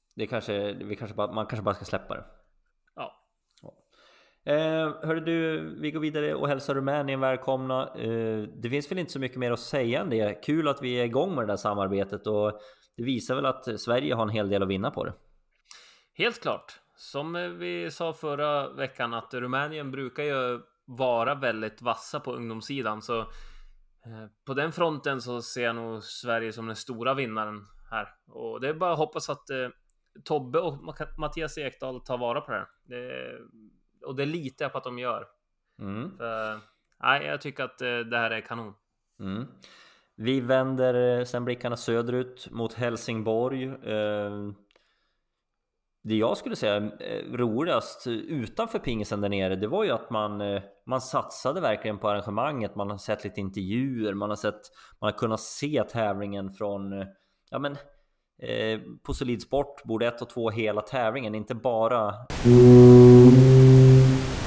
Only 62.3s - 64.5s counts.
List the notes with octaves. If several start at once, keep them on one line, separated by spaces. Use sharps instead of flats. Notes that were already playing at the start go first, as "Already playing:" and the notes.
B2
C3